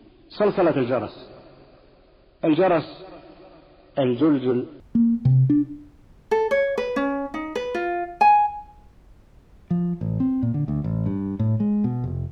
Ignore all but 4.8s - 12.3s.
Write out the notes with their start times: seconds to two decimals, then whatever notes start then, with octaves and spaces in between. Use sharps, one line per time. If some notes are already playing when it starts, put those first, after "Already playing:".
4.95 A#3
5.25 C3
5.50 D4
6.31 A4
6.51 C#5
6.78 B4
6.96 C#4
7.34 D#4
7.55 B4
7.74 F4
8.21 G#5
9.70 F3
10.01 A1
10.20 C4
10.43 A#2
10.54 D3
10.68 D2
10.84 A1
11.06 G2
11.39 A2
11.60 G#3
11.84 B2
12.04 F1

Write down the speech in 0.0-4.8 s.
صلصلة الجرس. الجرس الجلجل